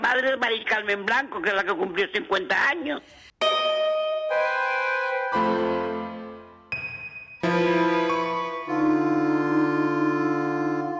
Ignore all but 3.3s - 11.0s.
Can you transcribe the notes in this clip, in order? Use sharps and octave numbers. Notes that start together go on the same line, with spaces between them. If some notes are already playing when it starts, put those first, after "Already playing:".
D#5
B4 C5 G5 G#5
F2 A3 F4 C5 B5 D6
D#7
F3 E4 B4
C#6
D3 D#4 F4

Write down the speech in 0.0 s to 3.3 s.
madre de María Carmen Blanco, que es la que cumplió 50 años.